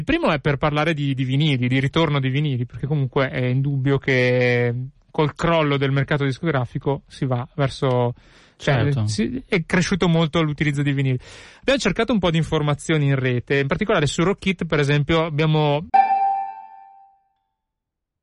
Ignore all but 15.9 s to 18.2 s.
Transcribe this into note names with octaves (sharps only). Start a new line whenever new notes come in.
G5 A5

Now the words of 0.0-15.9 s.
Il primo è per parlare di, di vinili, di ritorno di vinili, perché comunque è indubbio che col crollo del mercato discografico si va verso cioè, Certo. si- è cresciuto molto l'utilizzo di vinili. Abbiamo cercato un po' di informazioni in rete, in particolare su Rockit, per esempio, abbiamo,